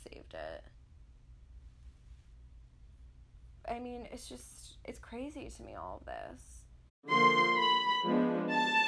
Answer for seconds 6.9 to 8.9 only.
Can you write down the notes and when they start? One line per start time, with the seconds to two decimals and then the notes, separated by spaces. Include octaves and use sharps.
7.09 D3 F3 A#3 C6
7.58 B5
8.04 F3 G#3 B3 D4
8.52 A5